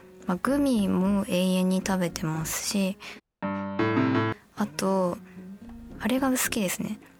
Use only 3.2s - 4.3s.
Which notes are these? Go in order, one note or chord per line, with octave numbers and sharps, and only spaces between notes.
G2
A2
C3
A2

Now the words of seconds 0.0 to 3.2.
まあ、グミも永遠に食べてますし